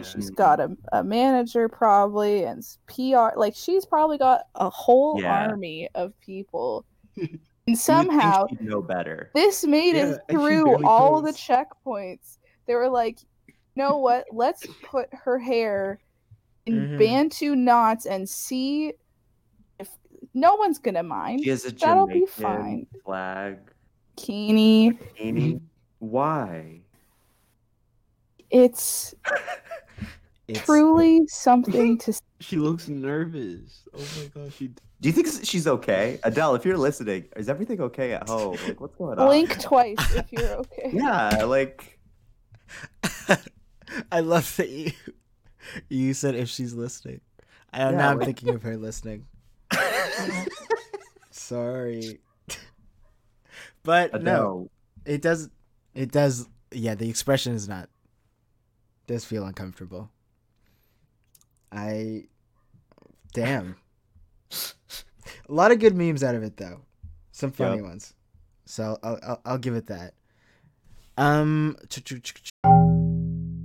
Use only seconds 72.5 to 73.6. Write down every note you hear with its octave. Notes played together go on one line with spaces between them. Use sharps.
D2 A#2 E3 G5